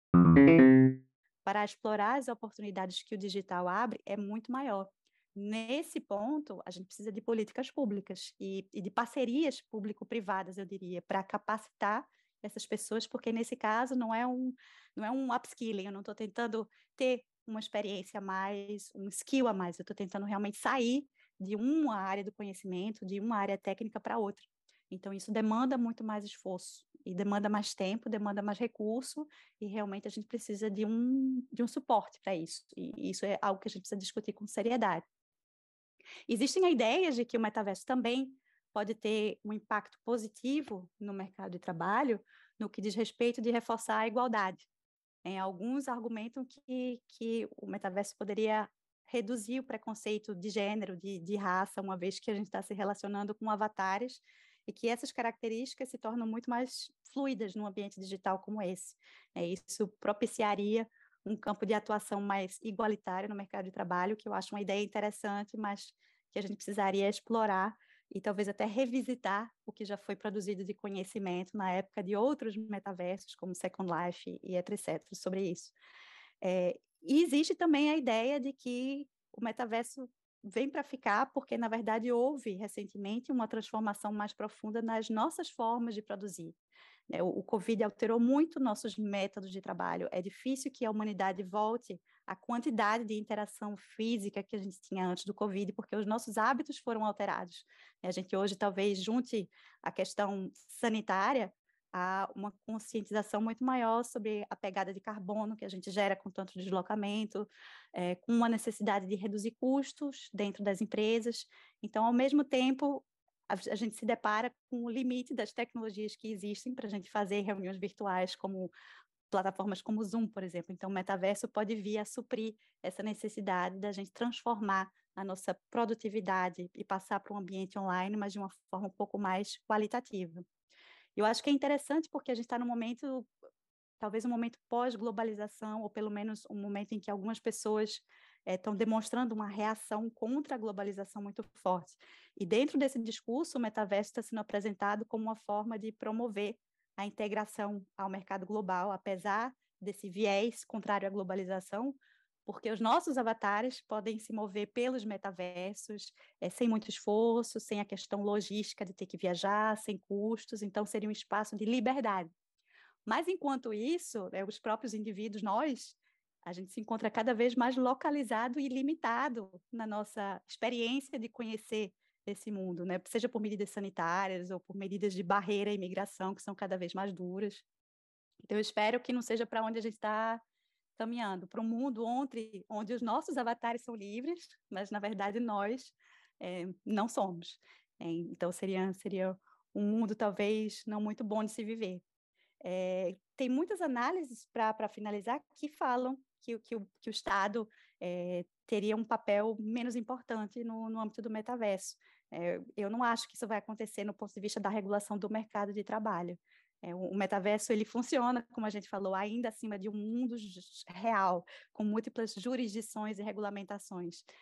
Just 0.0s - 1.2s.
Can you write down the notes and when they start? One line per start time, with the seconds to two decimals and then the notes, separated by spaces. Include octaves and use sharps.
0.14 F2
0.25 E2
0.36 C#3
0.47 E3
0.59 C3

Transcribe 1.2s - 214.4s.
para explorar as oportunidades que o digital abre, é muito maior. Nesse ponto, a gente precisa de políticas públicas e, e de parcerias público-privadas, eu diria, para capacitar essas pessoas, porque nesse caso não é um, não é um upskilling, eu não estou tentando ter uma experiência a mais, um skill a mais, eu estou tentando realmente sair de uma área do conhecimento, de uma área técnica para outra. Então, isso demanda muito mais esforço e demanda mais tempo, demanda mais recurso, e realmente a gente precisa de um, de um suporte para isso. E isso é algo que a gente precisa discutir com seriedade. Existem ideias de que o metaverso também pode ter um impacto positivo no mercado de trabalho no que diz respeito de reforçar a igualdade. Em alguns argumentam que, que o metaverso poderia reduzir o preconceito de gênero, de, de raça, uma vez que a gente está se relacionando com avatares e que essas características se tornam muito mais fluidas num ambiente digital como esse. É, isso propiciaria um campo de atuação mais igualitário no mercado de trabalho, que eu acho uma ideia interessante, mas que a gente precisaria explorar e talvez até revisitar o que já foi produzido de conhecimento na época de outros metaversos, como Second Life e etc., sobre isso. É, e existe também a ideia de que o metaverso vem para ficar, porque, na verdade, houve recentemente uma transformação mais profunda nas nossas formas de produzir. Né? O, Covid alterou muito nossos métodos de trabalho. É difícil que a humanidade volte à quantidade de interação física que a gente tinha antes do Covid, porque os nossos hábitos foram alterados. A gente hoje talvez junte a questão sanitária há uma conscientização muito maior sobre a pegada de carbono que a gente gera com tanto deslocamento, é, com uma necessidade de reduzir custos dentro das empresas. Então, ao mesmo tempo, a, a gente se depara com o limite das tecnologias que existem para a gente fazer reuniões virtuais, como plataformas como o Zoom, por exemplo. Então, o metaverso pode vir a suprir essa necessidade da gente transformar a nossa produtividade e passar para um ambiente online, mas de uma forma um pouco mais qualitativa. Eu acho que é interessante porque a gente está num momento, talvez um momento pós-globalização, ou pelo menos um momento em que algumas pessoas estão eh, é, demonstrando uma reação contra a globalização muito forte. E dentro desse discurso, o metaverso está sendo apresentado como uma forma de promover a integração ao mercado global, apesar desse viés contrário à globalização, porque os nossos avatares podem se mover pelos metaversos é, sem muito esforço, sem a questão logística de ter que viajar, sem custos, então seria um espaço de liberdade. Mas enquanto isso, é, os próprios indivíduos, nós, a gente se encontra cada vez mais localizado e limitado na nossa experiência de conhecer esse mundo, né? seja por medidas sanitárias ou por medidas de barreira à imigração, que são cada vez mais duras. Então, eu espero que não seja para onde a gente está caminhando para um mundo onde, onde os nossos avatares são livres, mas na verdade nós é, não somos. É, então seria, seria um mundo talvez não muito bom de se viver. É, tem muitas análises para finalizar que falam que, que, o, que o Estado é, teria um papel menos importante no, no âmbito do metaverso. É, eu não acho que isso vai acontecer no ponto de vista da regulação do mercado de trabalho. É, o metaverso ele funciona, como a gente falou, ainda acima de um mundo real, com múltiplas jurisdições e regulamentações.